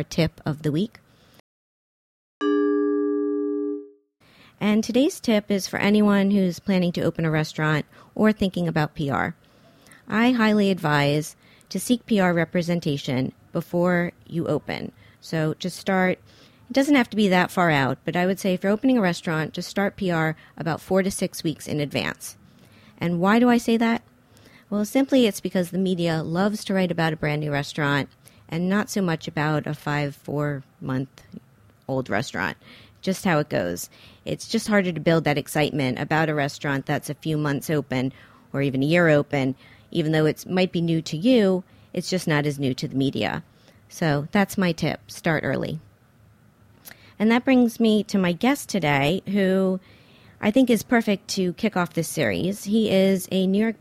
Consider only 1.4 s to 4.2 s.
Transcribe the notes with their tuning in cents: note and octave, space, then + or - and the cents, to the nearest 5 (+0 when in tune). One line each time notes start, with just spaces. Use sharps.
D4 +0 G#4 -15